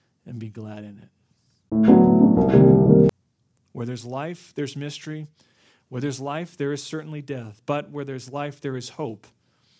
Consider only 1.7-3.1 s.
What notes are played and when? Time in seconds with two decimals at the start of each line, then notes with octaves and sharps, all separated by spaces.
1.72 A2
1.88 F#3 B3 D4
2.04 A2
2.21 F#3 B3 D4
2.37 C2
2.53 C3 D#3 G3 A#3
2.69 C2
2.86 C3 D#3 G3 A#3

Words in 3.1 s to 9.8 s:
Where there's life, there's mystery. Where there's life, there is certainly death. But where there's life, there is hope.